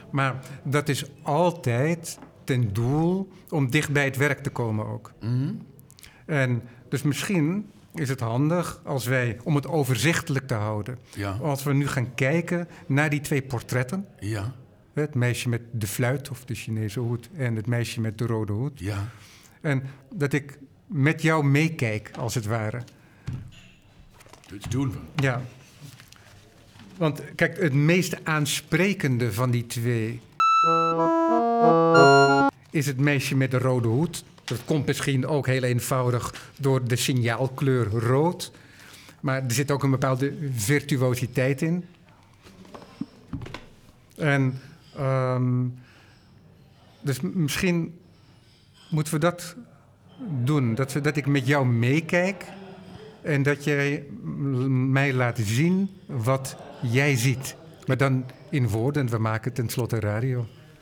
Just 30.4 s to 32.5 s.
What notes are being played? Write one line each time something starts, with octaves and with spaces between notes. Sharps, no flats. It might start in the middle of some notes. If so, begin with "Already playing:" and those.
Already playing: E6
E3
E4
A#3
E3
C#3 F6
C#4